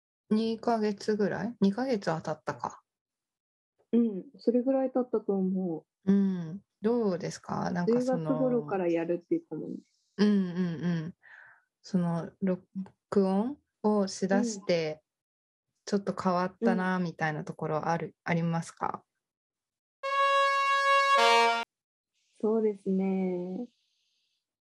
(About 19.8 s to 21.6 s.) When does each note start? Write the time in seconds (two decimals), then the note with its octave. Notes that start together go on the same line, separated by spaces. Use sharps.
20.05 C#5
21.18 A#3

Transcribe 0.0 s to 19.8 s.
2ヶ月ぐらい ?2 ヶ月は経ったか。うん、それぐらい経ったと思う。うん。どうですか？なん10かその。月頃からやるって言ったもんね。うんうんうん。その、録音をしだして、ちょっと変わったな、みたいなところある、ありますか？